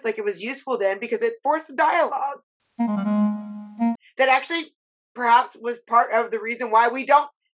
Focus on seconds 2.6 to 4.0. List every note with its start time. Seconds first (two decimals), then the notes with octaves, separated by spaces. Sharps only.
2.79 A#3
2.87 G#3
2.97 G3
3.05 G#3
3.80 A#3